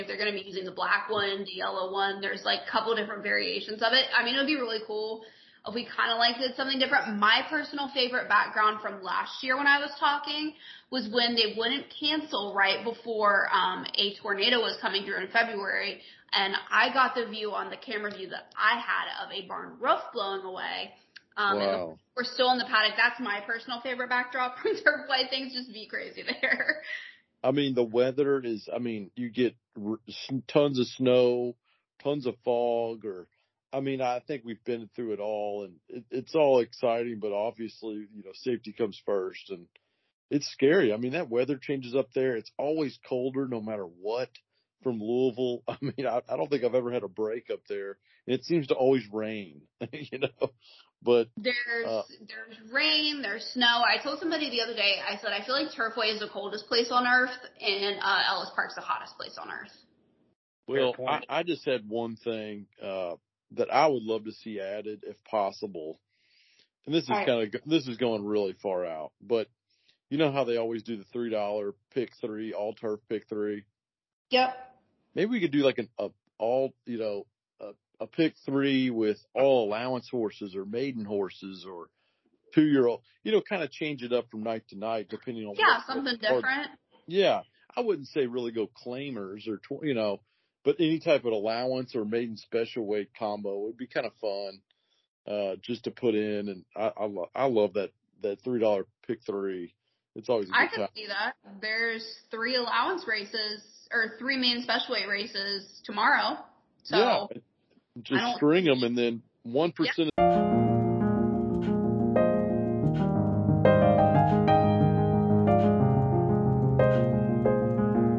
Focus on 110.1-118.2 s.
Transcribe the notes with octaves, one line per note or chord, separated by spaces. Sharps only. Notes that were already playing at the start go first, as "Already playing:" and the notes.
F3 D5 F5
G#3
A#2
A#2
F3
G#3
A#2
A#2
F3
G#3
A#2
A#2
F3 C5 D#5
G#3
A#2
A#2
D#3
G3
G#2
G#2
D#3
G3 C5 D#5
G#2 D5 F5
G#2 D#5 G5
D#3 F5 G#5
G#3
G#2 D#5 G5
G#2
D#3
G#3
G#2
G#2
F3 D5 F5
G#3
C3
C3
F3
G#3
C3
C3
G#3 C5 D#5
A#2
G#3
A#2
G#3 G#4 C5
A#2
G#3
A#2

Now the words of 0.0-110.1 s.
If they're going to be using the black one, the yellow one, there's like a couple different variations of it. I mean, it would be really cool if we kind of like did something different. My personal favorite background from last year when I was talking was when they wouldn't cancel right before um, a tornado was coming through in February, and I got the view on the camera view that I had of a barn roof blowing away. Um, wow. and we're still in the paddock. That's my personal favorite backdrop from Turfway. Things just be crazy there. I mean, the weather is, I mean, you get r- tons of snow, tons of fog, or I mean, I think we've been through it all and it, it's all exciting, but obviously, you know, safety comes first and it's scary. I mean, that weather changes up there. It's always colder no matter what from Louisville. I mean, I, I don't think I've ever had a break up there and it seems to always rain, you know, but there's, uh, there's rain, there's snow. I told somebody the other day, I said, I feel like Turfway is the coldest place on earth and, uh, Ellis Park's the hottest place on earth. Well, I, I just had one thing, uh, that I would love to see added if possible. And this is right. kind of, this is going really far out, but you know how they always do the $3 pick three, all turf pick three? Yep. Maybe we could do like an, a, all, you know, a, pick three with all allowance horses or maiden horses or two year old, you know, kind of change it up from night to night depending on. Yeah, something different. Yeah. I wouldn't say really go claimers or, tw- you know, but any type of allowance or maiden special weight combo would be kind of fun, uh, just to put in. And I, I, lo- I love that, that $3 pick three. It's always a good I can see that. There's three allowance races or three main special weight races tomorrow. So yeah, just string them and then one yeah.